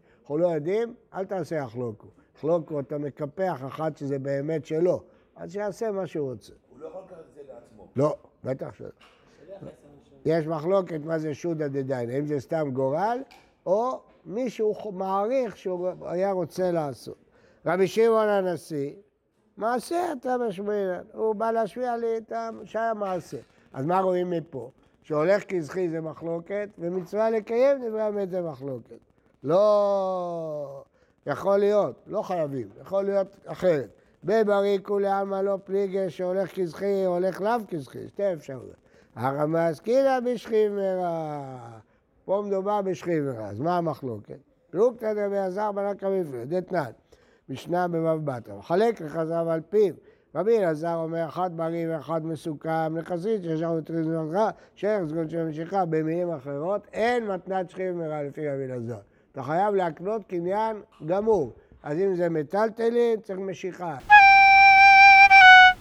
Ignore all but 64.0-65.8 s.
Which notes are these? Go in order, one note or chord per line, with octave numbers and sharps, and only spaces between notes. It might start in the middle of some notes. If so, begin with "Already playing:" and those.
G#5
G5
G5
F#5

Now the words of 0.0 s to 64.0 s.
אנחנו לא יודעים, אל תעשה יחלוקו. יחלוקו, אתה מקפח אחת שזה באמת שלו, אז שיעשה מה שהוא רוצה. הוא לא יכול לקחת את זה לעצמו. לא, בטח שלא. יש מחלוקת מה זה שודא דדיינה, אם זה סתם גורל, או מישהו מעריך שהוא היה רוצה לעשות. רבי שמעון הנשיא, מעשה אתה משמיע, הוא בא להשמיע לי את. שהיה מעשה. אז מה רואים מפה? שהולך כזכי זה מחלוקת, ומצווה לקיים דברי אמת זה מחלוקת. לא... יכול להיות, לא חייבים, יכול להיות אחרת. בבריא כולי עלמא לא פליגה שהולך כזכי, הולך לאו כזכי, שתי אפשרויות. הרמה עסקינא בשכימרא. פה מדובר בשכימרא, אז מה המחלוקת? פלוגתא דבי עזר בנק המפלט, דתנן. משנה בתרא. מחלק לחז"ל על פיו. רבי אלעזר אומר, אחד בריא ואחד מסוכם לחסיד, שישר וטריז מלכה, שערך סגול של משיכה, במילים אחרות, אין מתנת שכימרא לפי רבי אלעזר. אתה חייב להקנות קניין גמור. אז אם זה מטלטלין, צריך משיכה.